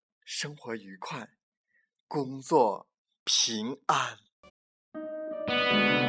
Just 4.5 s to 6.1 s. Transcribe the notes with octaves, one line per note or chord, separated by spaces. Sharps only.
D#4
D#4 D5
B3
D2 G#3
C3 D4 A4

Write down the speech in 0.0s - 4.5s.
生活愉快，工作平安。